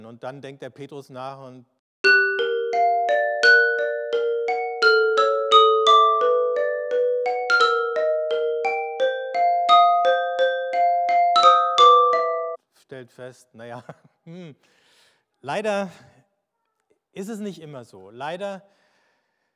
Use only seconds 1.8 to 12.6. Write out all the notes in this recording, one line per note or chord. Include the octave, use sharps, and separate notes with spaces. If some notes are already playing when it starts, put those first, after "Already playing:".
G4 F#6
A#4
F5
D5
A#4 F#6
D5
A#4
F#5
A4 F6
C#5 E6
A4 D#6
E5 D6
B4
D5
B4
F#5
F6
A#4 E6
D#5
A#4
G5
C5
F5
F5 D#6
C5
C5
F5
F5
E6
C5 D#6
B4 D6
E5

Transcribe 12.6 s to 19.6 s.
stellt fest, naja, hm, leider ist es nicht immer so. Leider